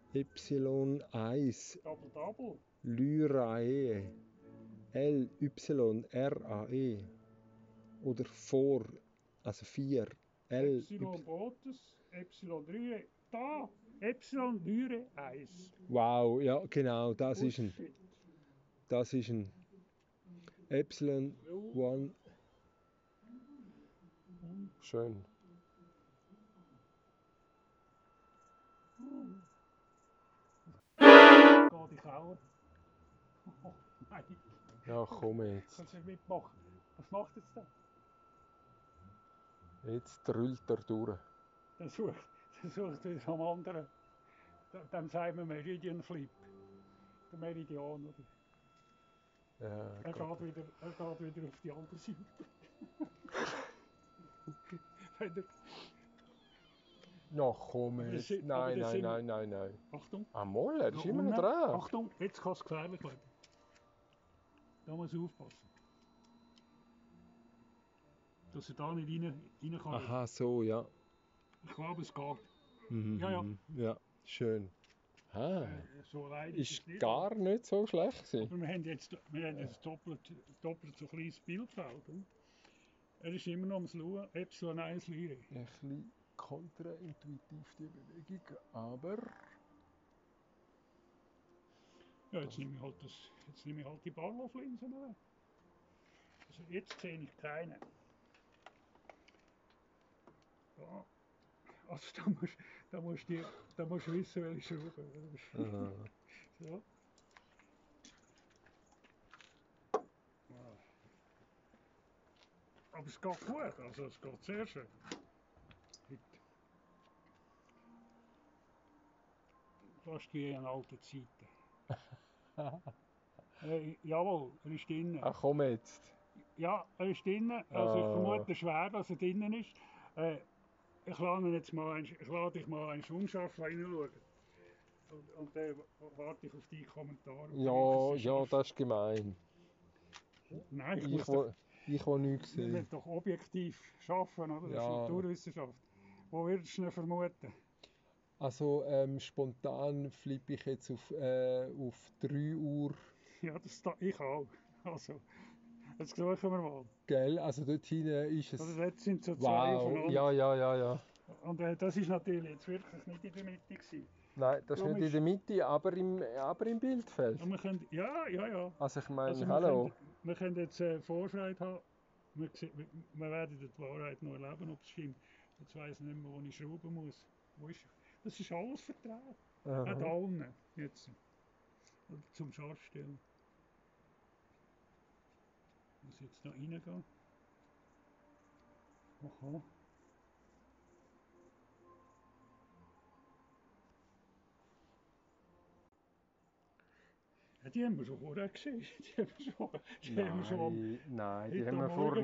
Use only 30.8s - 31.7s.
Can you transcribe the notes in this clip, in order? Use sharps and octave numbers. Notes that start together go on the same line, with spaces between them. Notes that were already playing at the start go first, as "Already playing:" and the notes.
C#4 D4 E4 G#4 A#4 B4